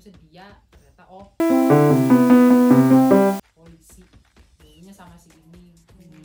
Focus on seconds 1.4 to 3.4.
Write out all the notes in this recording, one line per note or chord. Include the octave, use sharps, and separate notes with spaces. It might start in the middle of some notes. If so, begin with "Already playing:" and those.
Already playing: E4
C4
D3
C3
B3
B3
B3
C3
C4
G3